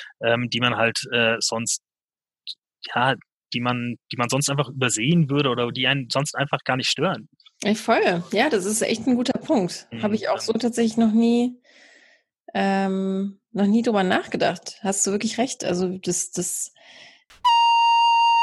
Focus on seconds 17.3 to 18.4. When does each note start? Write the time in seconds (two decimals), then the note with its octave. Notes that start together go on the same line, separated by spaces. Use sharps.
17.45 B5
17.49 A#5